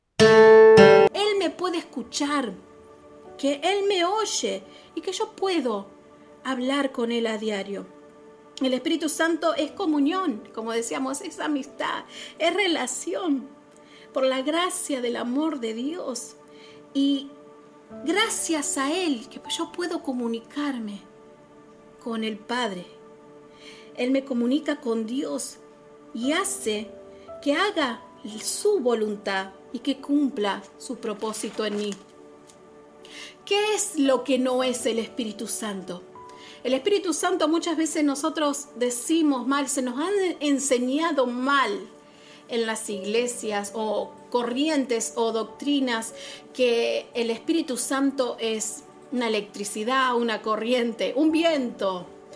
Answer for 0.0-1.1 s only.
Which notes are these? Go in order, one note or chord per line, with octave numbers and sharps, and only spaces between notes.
A3
G3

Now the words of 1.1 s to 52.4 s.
él me puede escuchar, que él me oye y que yo puedo hablar con él a diario. El Espíritu Santo es comunión, como decíamos, es amistad, es relación por la gracia del amor de Dios. Y gracias a Él que yo puedo comunicarme con el Padre. Él me comunica con Dios y hace que haga su voluntad y que cumpla su propósito en mí. ¿Qué es lo que no es el Espíritu Santo? El Espíritu Santo muchas veces nosotros decimos mal, se nos han enseñado mal en las iglesias o corrientes o doctrinas que el Espíritu Santo es una electricidad, una corriente, un viento,